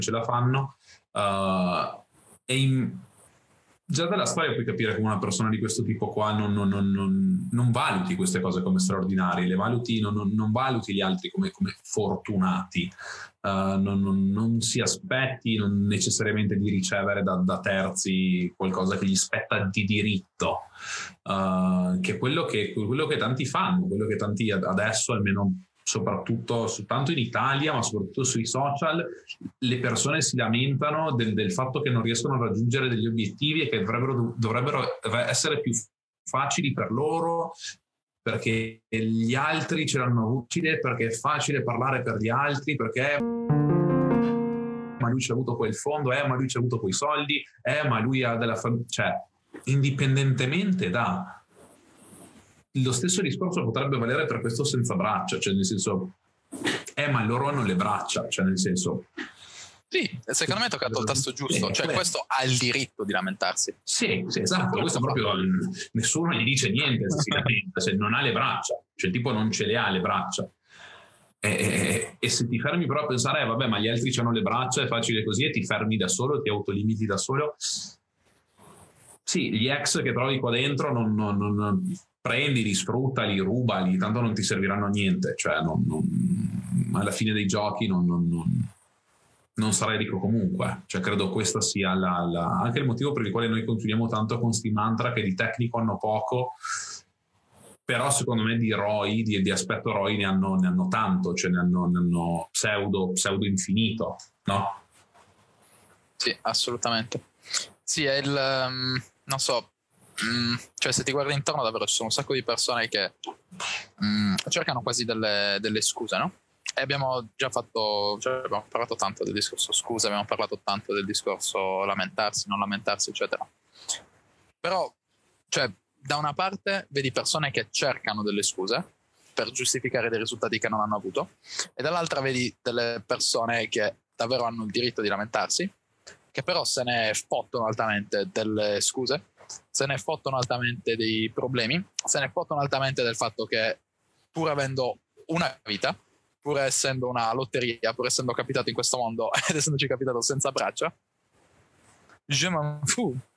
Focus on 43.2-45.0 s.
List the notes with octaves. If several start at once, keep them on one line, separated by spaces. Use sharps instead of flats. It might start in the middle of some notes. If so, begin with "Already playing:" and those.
Already playing: A#3
D3
F3
C4
A#3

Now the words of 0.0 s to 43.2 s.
ce la fanno. Uh, e in, già dalla storia puoi capire come una persona di questo tipo qua non, non, non, non valuti queste cose come straordinarie, le valuti, non, valuti gli altri come, come fortunati, uh, non, si aspetti necessariamente di ricevere da, da, terzi qualcosa che gli spetta di diritto, uh, che è quello che, quello che tanti fanno, quello che tanti adesso almeno soprattutto soltanto in Italia, ma soprattutto sui social, le persone si lamentano del, del, fatto che non riescono a raggiungere degli obiettivi e che dovrebbero, dovrebbero essere più facili per loro perché gli altri ce l'hanno utile, perché è facile parlare per gli altri, perché eh,